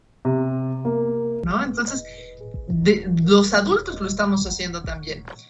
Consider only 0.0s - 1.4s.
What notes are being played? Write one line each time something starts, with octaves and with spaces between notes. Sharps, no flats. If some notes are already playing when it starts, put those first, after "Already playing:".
C3
A#3